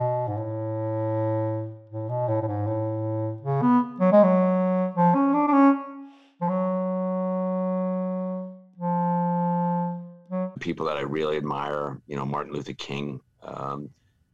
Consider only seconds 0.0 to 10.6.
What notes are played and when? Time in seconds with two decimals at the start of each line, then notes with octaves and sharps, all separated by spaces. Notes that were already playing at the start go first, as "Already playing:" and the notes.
Already playing: B2
0.27 G#2
0.37 A2
1.90 A2
2.09 B2
2.28 A2
2.42 A2
2.47 G#2
2.67 A2
3.42 C#3
3.62 B3
4.00 F#3
4.12 G#3
4.24 F#3
4.96 F3
5.15 C#4
5.34 D4
5.47 D4
5.53 C#4
6.41 F3
6.48 F#3
8.77 F3
10.30 F#3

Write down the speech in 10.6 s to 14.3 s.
people that I really admire. You know, Martin Luther King, um,